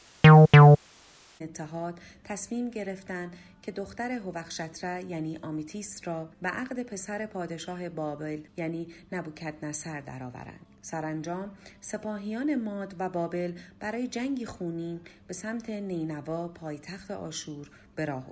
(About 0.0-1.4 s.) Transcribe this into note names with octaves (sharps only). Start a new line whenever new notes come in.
D#3
D3